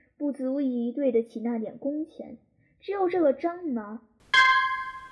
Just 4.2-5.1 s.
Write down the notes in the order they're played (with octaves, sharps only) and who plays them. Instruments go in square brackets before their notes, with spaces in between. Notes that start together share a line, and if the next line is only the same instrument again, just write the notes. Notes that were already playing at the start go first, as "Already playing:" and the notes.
[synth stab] C6 G6 G#6